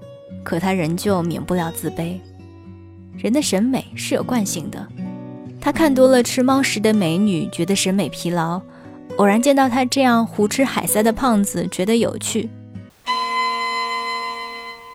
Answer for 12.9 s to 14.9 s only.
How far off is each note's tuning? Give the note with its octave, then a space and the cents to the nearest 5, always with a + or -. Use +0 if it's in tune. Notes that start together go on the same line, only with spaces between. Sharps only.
A#3 +0 C6 -45